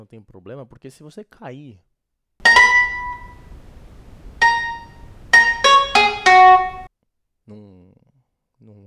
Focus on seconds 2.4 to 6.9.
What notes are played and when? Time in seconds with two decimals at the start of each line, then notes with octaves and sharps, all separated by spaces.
2.45 A#5
2.56 B5
4.42 A#5
5.33 A#5
5.64 C#5
5.95 G#4
6.26 F#4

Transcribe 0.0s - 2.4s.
tem problema, porque se você cair